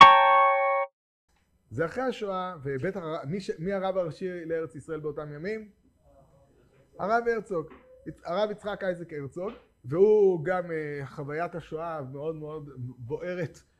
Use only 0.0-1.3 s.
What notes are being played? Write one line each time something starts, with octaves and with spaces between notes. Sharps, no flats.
C#5 G5 A5 A#5 C#6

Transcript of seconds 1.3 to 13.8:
זה אחרי השואה, ובטח, מי, מי הרב הראשי לארץ ישראל באותם ימים? הרב הרצוג. הרב יצחק אייזק הרצוג, והוא גם חוויית השואה מאוד מאוד בוערת